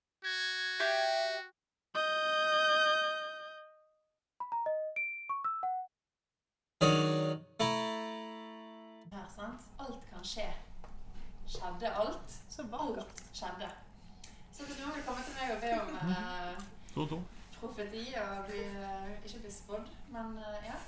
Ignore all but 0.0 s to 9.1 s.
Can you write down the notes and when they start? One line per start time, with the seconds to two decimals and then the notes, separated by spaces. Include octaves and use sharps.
0.24 F#4 G#6
0.80 G4 E5
1.95 D#5 G6
4.40 B5
4.52 A#5
4.66 D#5
4.96 D7
5.29 C#6
5.44 E6
5.63 F#5
6.81 D#3 F#3 D4 G#4 C#5
7.60 A3 E4 A#5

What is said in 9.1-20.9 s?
her. sant? Alt kan skje. Skjedde alt? Så vakkert. Alt skjedde. Så hvis noen vil komme til meg og be om uh, 2-2. profeti og bli, uh, ikke bli spådd, men uh, ja,